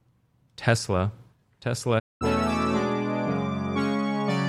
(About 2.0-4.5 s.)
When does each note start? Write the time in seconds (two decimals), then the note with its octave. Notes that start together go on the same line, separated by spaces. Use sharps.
2.21 E2 B2 A3 C#4 E6
2.41 E6
2.47 D6
2.73 B2 G#3 D4 D6
3.25 F#2 C#3 G#3
3.75 C#3 G#3 C#4 C#6
4.28 C#3 F#3 C#4 D5